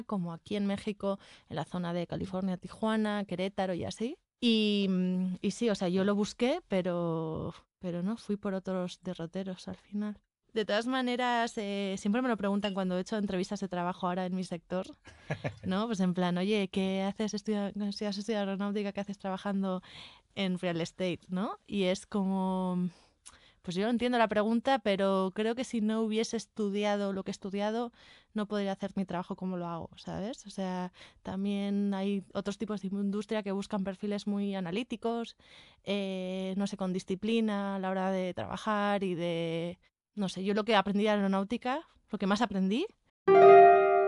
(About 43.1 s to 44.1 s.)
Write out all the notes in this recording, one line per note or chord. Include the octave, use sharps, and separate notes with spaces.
G4
F5
D#5
F5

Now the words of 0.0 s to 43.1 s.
como aquí en México, en la zona de California, Tijuana, Querétaro y así. Y, y sí, o sea, yo lo busqué, pero, pero no, fui por otros derroteros al final. De todas maneras, eh, siempre me lo preguntan cuando he hecho entrevistas de trabajo ahora en mi sector, ¿no? Pues en plan, oye, ¿qué haces estudiando, si has estudiado aeronáutica, qué haces trabajando en real estate, ¿no? Y es como, pues yo no entiendo la pregunta, pero creo que si no hubiese estudiado lo que he estudiado, no podría hacer mi trabajo como lo hago, ¿sabes? O sea, también hay otros tipos de industria que buscan perfiles muy analíticos, eh, no sé, con disciplina a la hora de trabajar y de no sé, yo lo que aprendí de aeronáutica, lo que más aprendí